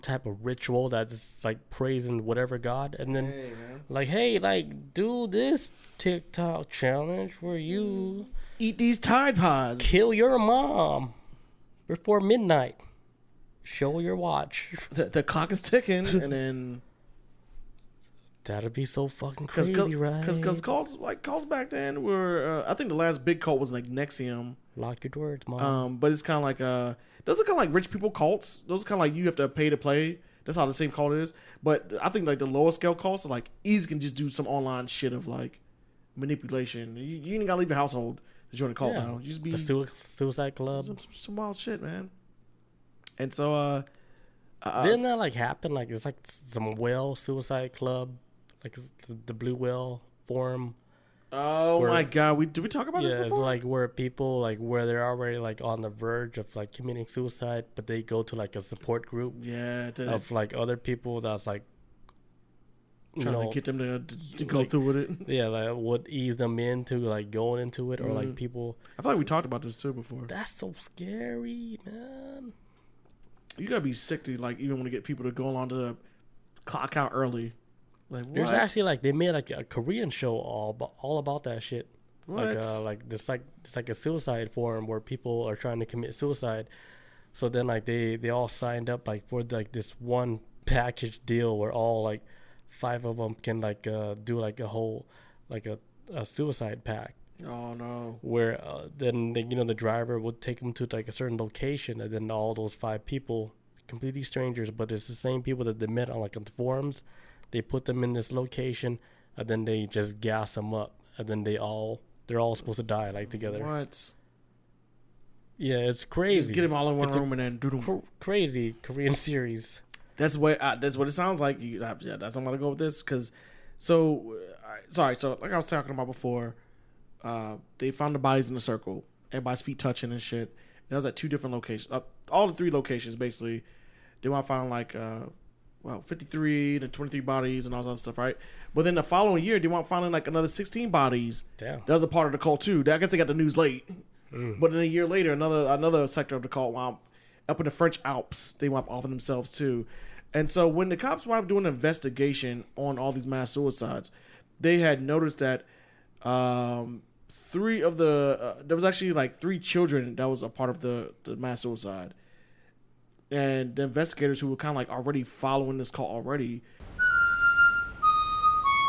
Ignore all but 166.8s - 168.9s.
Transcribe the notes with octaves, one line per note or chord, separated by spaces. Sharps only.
F#6
F6
D#6
C#6